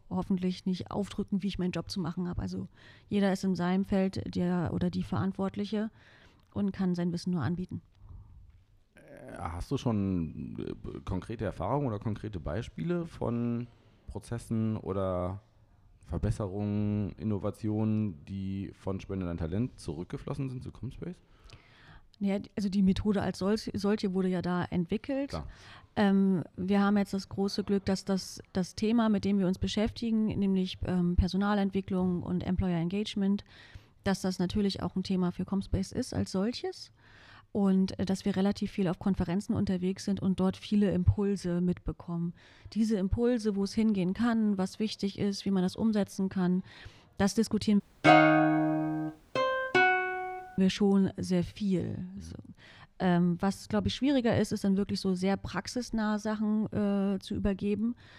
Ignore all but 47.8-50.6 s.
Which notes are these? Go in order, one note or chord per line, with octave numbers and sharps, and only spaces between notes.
D#3 D#4 C#5 F5 F#5
C5
F#4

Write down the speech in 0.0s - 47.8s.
hoffentlich nicht aufdrücken, wie ich meinen Job zu machen habe. Also jeder ist in seinem Feld der oder die Verantwortliche und kann sein Wissen nur anbieten. Äh, hast du schon äh, konkrete Erfahrungen oder konkrete Beispiele von Prozessen oder Verbesserungen, Innovationen, die von Spende dein Talent zurückgeflossen sind zu Comspace? Ja, also die Methode als solch, solche wurde ja da entwickelt. Ähm, wir haben jetzt das große Glück, dass das, das Thema, mit dem wir uns beschäftigen, nämlich ähm, Personalentwicklung und Employer Engagement, dass das natürlich auch ein Thema für Comspace ist als solches und äh, dass wir relativ viel auf Konferenzen unterwegs sind und dort viele Impulse mitbekommen. Diese Impulse, wo es hingehen kann, was wichtig ist, wie man das umsetzen kann, das diskutieren